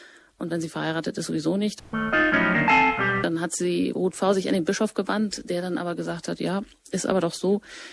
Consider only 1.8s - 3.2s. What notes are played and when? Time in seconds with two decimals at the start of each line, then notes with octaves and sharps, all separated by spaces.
1.93 D#2 A3
2.13 D#4 F4 D#5
2.32 A2 F3 F#3 C#4 D#4 E4
2.54 D2 D#3 A#3 D4
2.68 C4 D#4 A4 F5 G#5 A5
2.97 B1 G3 G4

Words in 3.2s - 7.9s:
Dann hat sie Ruth V. sich an den Bischof gewandt, der dann aber gesagt hat, ja, ist aber doch so,